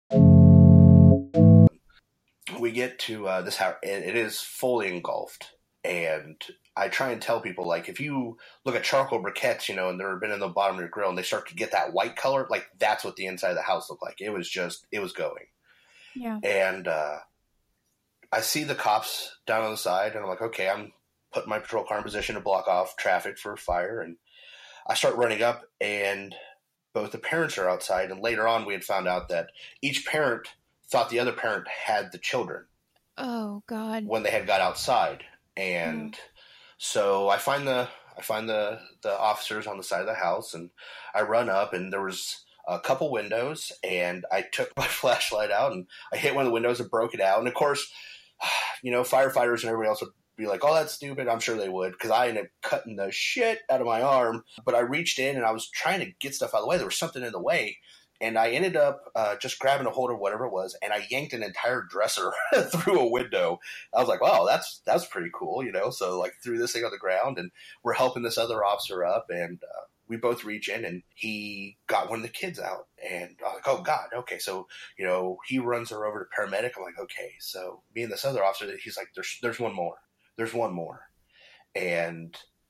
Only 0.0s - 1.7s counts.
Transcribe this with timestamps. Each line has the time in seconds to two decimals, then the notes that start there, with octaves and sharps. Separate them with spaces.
0.12 F#2 C#3 F3 A3
1.36 G#2 E3 A3